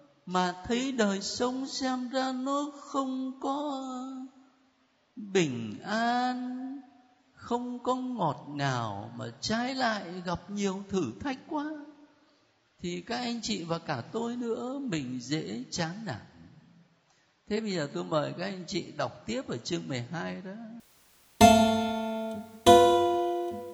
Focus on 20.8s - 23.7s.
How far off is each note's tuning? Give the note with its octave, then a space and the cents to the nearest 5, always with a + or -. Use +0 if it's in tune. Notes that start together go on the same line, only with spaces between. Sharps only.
A3 +15 F5 +0 A5 -5
F4 +0 B4 +0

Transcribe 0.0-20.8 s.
mà thấy đời sống xem ra nó không có bình an, không có ngọt ngào mà trái lại gặp nhiều thử thách quá, thì các anh chị và cả tôi nữa mình dễ chán nản thế bây giờ tôi mời các anh chị đọc tiếp ở chương 12 đó.